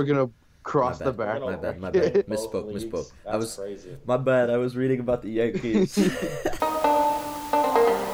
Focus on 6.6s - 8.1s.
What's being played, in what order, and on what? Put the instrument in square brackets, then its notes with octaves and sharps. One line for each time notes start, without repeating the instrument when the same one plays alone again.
[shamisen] D#4
D4
D4
C4
A#3
G3